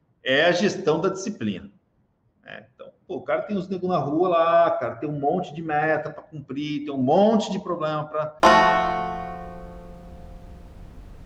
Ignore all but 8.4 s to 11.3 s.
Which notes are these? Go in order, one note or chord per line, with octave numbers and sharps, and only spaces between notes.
F3 A3 F#4